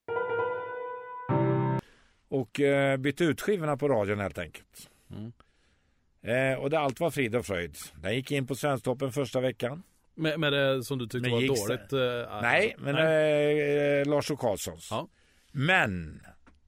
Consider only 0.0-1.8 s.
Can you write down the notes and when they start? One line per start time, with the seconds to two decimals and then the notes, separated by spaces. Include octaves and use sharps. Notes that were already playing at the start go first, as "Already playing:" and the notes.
0.08 A#4
0.16 B4
0.29 A#4
0.39 B4
1.29 C3 E3 G3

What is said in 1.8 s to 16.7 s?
Och eh, bytte ut skivorna på radion helt enkelt. Mm. Eh, och det allt var frid och fröjd. Den gick in på Svensktoppen första veckan. Med, med det som du tyckte Men var dåligt? eh, Nej, men Eh, Lars och Karlssons. Ja. Men